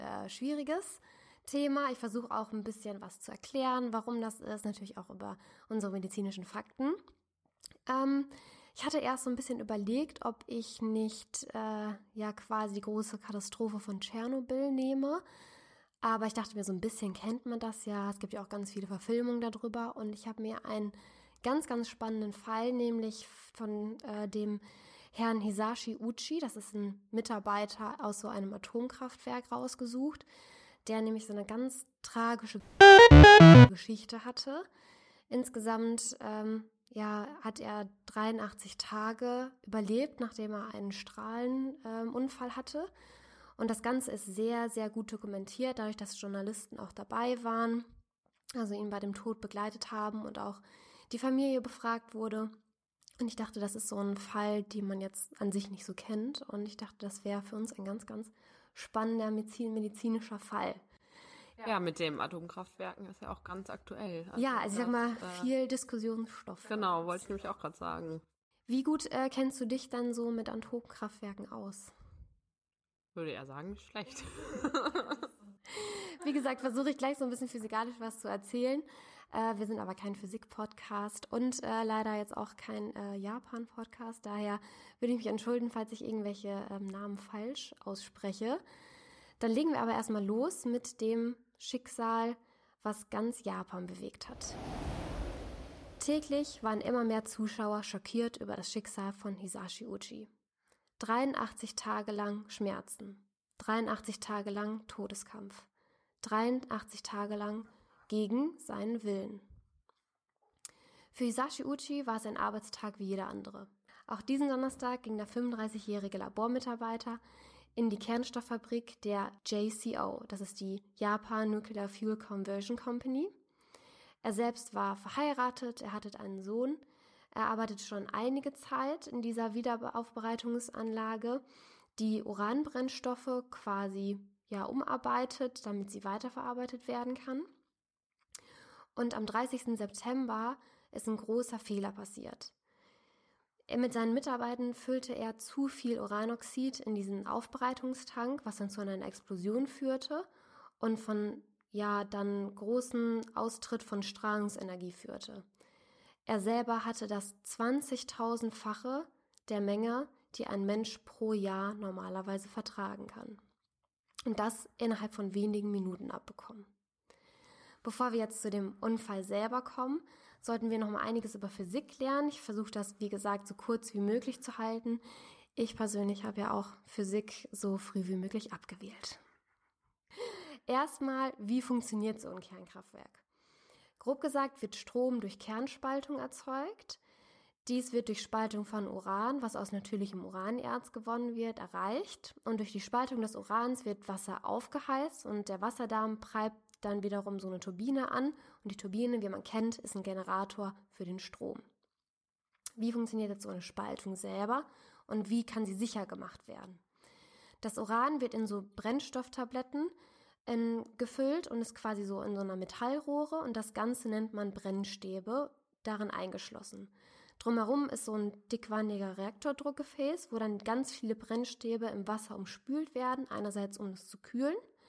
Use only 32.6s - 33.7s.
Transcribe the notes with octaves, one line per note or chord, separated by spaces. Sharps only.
G4
A#4
D2
G#4
E3
B2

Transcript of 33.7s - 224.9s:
Geschichte hatte. Insgesamt ähm, ja, hat er 83 Tage überlebt, nachdem er einen Strahlenunfall ähm, hatte. Und das Ganze ist sehr, sehr gut dokumentiert, dadurch, dass Journalisten auch dabei waren, also ihn bei dem Tod begleitet haben und auch die Familie befragt wurde. Und ich dachte, das ist so ein Fall, den man jetzt an sich nicht so kennt. Und ich dachte, das wäre für uns ein ganz, ganz spannender medizinischer Fall. Ja. mit dem Atomkraftwerken ist ja auch ganz aktuell. Also ja, also ich sag mal, äh, viel Diskussionsstoff. Genau, wollte ich nämlich auch gerade sagen. Wie gut äh, kennst du dich dann so mit Atomkraftwerken aus? Würde er sagen, schlecht. Wie gesagt, versuche ich gleich so ein bisschen physikalisch was zu erzählen. Äh, wir sind aber kein Physik-Podcast und äh, leider jetzt auch kein äh, Japan-Podcast. Daher würde ich mich entschuldigen, falls ich irgendwelche ähm, Namen falsch ausspreche. Dann legen wir aber erstmal los mit dem Schicksal, was ganz Japan bewegt hat. Täglich waren immer mehr Zuschauer schockiert über das Schicksal von Hisashi Uchi. 83 Tage lang Schmerzen, 83 Tage lang Todeskampf, 83 Tage lang gegen seinen Willen. Für Hisashi Uchi war es ein Arbeitstag wie jeder andere. Auch diesen Donnerstag ging der 35-jährige Labormitarbeiter in die Kernstofffabrik der JCO, das ist die Japan Nuclear Fuel Conversion Company. Er selbst war verheiratet, er hatte einen Sohn, er arbeitet schon einige Zeit in dieser Wiederaufbereitungsanlage, die Uranbrennstoffe quasi ja umarbeitet, damit sie weiterverarbeitet werden kann. Und am 30. September ist ein großer Fehler passiert. Mit seinen Mitarbeitern füllte er zu viel Uranoxid in diesen Aufbereitungstank, was dann zu einer Explosion führte und von ja dann großen Austritt von Strahlungsenergie führte. Er selber hatte das 20.000-fache der Menge, die ein Mensch pro Jahr normalerweise vertragen kann. Und das innerhalb von wenigen Minuten abbekommen. Bevor wir jetzt zu dem Unfall selber kommen, sollten wir noch mal einiges über Physik lernen. Ich versuche das, wie gesagt, so kurz wie möglich zu halten. Ich persönlich habe ja auch Physik so früh wie möglich abgewählt. Erstmal, wie funktioniert so ein Kernkraftwerk? Grob gesagt wird Strom durch Kernspaltung erzeugt. Dies wird durch Spaltung von Uran, was aus natürlichem Uranerz gewonnen wird, erreicht. Und durch die Spaltung des Urans wird Wasser aufgeheizt und der Wasserdampf dann wiederum so eine Turbine an und die Turbine, wie man kennt, ist ein Generator für den Strom. Wie funktioniert jetzt so eine Spaltung selber und wie kann sie sicher gemacht werden? Das Uran wird in so Brennstofftabletten in, gefüllt und ist quasi so in so einer Metallrohre und das Ganze nennt man Brennstäbe, darin eingeschlossen. Drumherum ist so ein dickwandiger Reaktordruckgefäß, wo dann ganz viele Brennstäbe im Wasser umspült werden, einerseits um es zu kühlen,